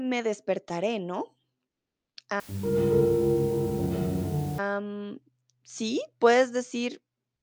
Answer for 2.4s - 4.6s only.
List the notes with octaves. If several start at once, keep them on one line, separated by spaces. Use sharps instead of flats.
G2
C#2 A#4
C#2
A#4
C#2 A4
C#2
C#2 A#4
C#2
C#2
C#2
F#2
F#2
F#2
D3